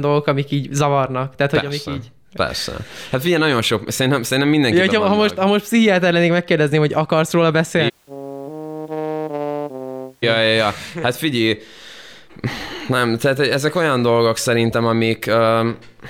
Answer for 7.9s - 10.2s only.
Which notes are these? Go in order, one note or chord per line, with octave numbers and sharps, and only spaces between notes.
C#3
D#3
D#3
D3
C3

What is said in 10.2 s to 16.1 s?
Ja, ja, ja. Hát figyelj, nem, tehát ezek olyan dolgok szerintem, amik, uh,